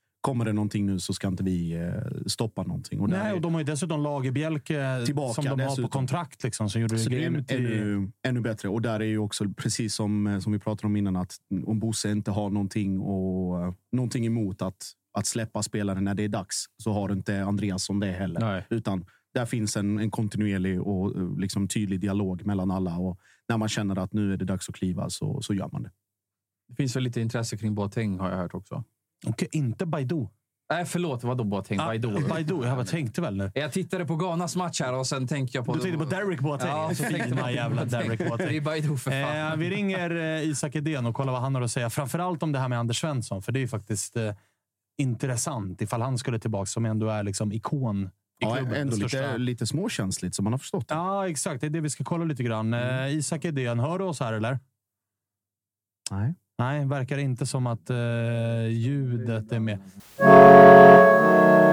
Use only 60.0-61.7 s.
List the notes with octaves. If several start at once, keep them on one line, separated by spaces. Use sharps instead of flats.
C#3 F#3 A3 C#5
D#3 F#3 A3